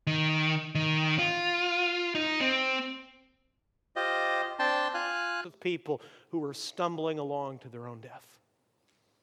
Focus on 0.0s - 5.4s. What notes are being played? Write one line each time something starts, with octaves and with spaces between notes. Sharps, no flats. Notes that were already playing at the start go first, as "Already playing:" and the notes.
D#3
D#3
F4
D#4
C4
F4 G4 C5 D#5
C4 D4 G5 A5 C6
F4 F5 G#5 F#6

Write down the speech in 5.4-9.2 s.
of people who are stumbling along to their own death.